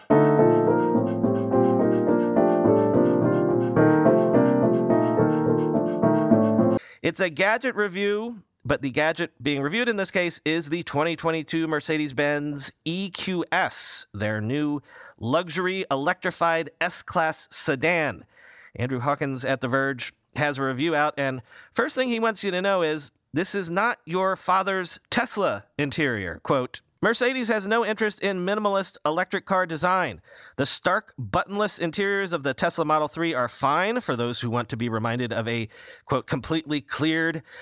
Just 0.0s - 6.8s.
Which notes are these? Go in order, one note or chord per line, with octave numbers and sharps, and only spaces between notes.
D3 A3 D#4 A4
A#2 F3 A3 D#4 A4
F3 A#3 D#4 A#4
A2 F3 C4
A2 G3 C4
A#2 G3 C4 G4
A#2 G3 A#3 D#4
F3 A#3 D4
F3 A3 D4 G4
A2 G3 D4 A4
C3 F3 A#3 D4
C3 D#3 G3 D4 F4
A#2 G3 C4
D#3 A#3 D#4 A4
C3 F3 A3 C4
C3 G3 A#3 D4
C3 F3 A3
A#2 A3 D#4 A4
D#3 A#3 D#4 A4
D#3 A#3 F4 A4
F3 A3 D4
D#3 A3 D#4
A2 A3 D4
A2 F3 C4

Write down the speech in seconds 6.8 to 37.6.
It's a gadget review, but the gadget being reviewed in this case is the 2022 Mercedes Benz EQS, their new luxury electrified S Class sedan. Andrew Hawkins at The Verge has a review out, and first thing he wants you to know is this is not your father's Tesla interior. Quote, Mercedes has no interest in minimalist electric car design. The stark, buttonless interiors of the Tesla Model 3 are fine for those who want to be reminded of a, quote, completely cleared,